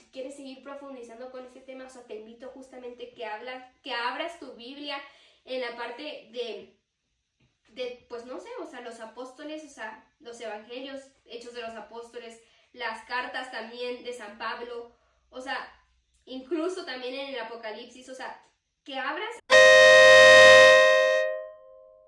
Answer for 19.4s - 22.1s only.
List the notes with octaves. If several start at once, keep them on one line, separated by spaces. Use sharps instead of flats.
C5 D#5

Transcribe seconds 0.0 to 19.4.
quieres seguir profundizando con este tema, o sea, te invito justamente que, hablas, que abras tu Biblia en la parte de, de, pues no sé, o sea, los apóstoles, o sea, los evangelios, hechos de los apóstoles, las cartas también de San Pablo, o sea, incluso también en el Apocalipsis, o sea, que abras